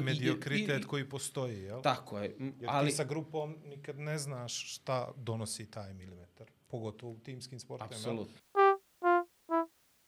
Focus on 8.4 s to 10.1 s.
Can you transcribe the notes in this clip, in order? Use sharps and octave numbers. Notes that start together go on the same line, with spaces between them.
G4
F4
E4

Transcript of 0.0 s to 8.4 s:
i- mediokritet i- koji postoji, jel? Tako je, Jer ali... ti sa grupom nikad ne znaš šta donosi taj milimetar. Pogotovo u timskim sportovima. jel? Apsolutno.